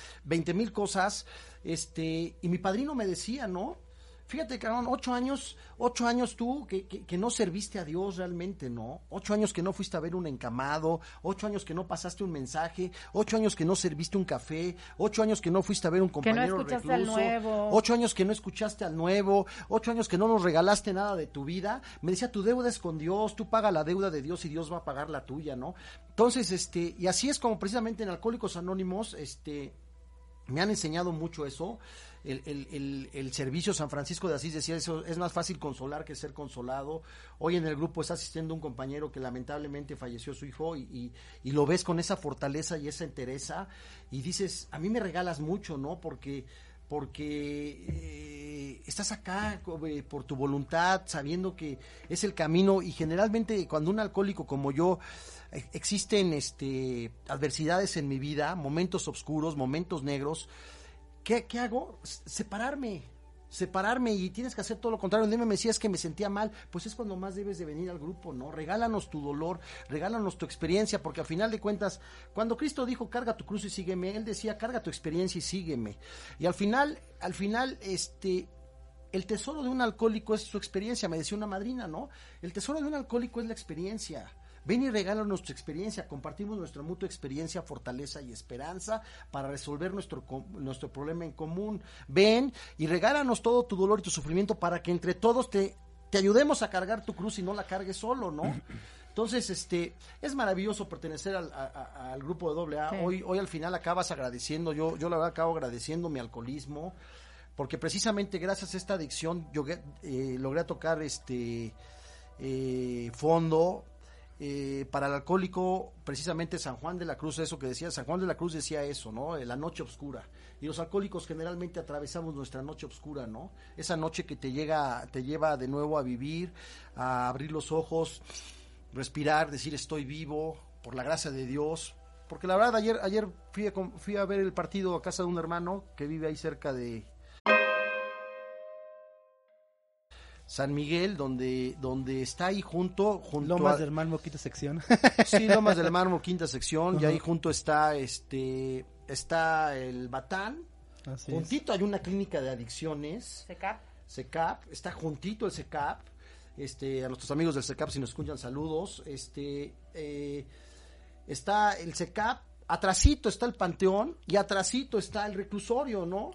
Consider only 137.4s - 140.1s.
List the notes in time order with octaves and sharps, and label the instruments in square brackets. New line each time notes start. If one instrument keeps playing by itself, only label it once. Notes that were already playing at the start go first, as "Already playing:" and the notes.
[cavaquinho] C5 D#5 C6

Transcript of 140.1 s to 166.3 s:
San Miguel, donde, donde está ahí junto, junto Lomas a- del Mar, Moquito sección. Sí, Lomas del Mármol, quinta sección, y ahí junto está este, está el Batán, Así es. juntito hay una clínica de adicciones, Seca. SECAP, está juntito el SECAP, este, a nuestros amigos del SECAP si nos escuchan saludos, este, eh, está el SECAP, atrasito está el Panteón y atrasito está el reclusorio, ¿no?